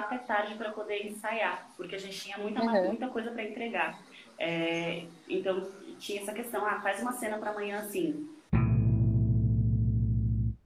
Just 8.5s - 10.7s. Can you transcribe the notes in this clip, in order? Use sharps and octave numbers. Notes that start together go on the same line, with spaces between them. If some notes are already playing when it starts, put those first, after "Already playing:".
B1 A2 C3 E3